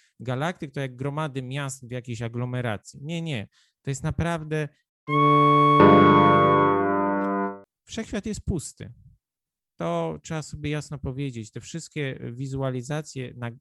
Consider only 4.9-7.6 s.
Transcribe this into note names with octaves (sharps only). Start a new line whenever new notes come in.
D3 C#6
G2 F3 G#3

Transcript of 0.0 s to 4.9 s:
galaktyk, to jak gromady miast w jakiejś aglomeracji. Nie, nie. To jest naprawdę,